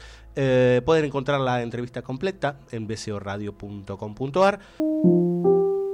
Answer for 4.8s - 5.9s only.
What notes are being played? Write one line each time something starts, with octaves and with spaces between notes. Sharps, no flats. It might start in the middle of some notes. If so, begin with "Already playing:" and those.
Already playing: D#4
F3
G4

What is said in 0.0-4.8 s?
Eh, pueden encontrar la entrevista completa en bcoradio.com.ar.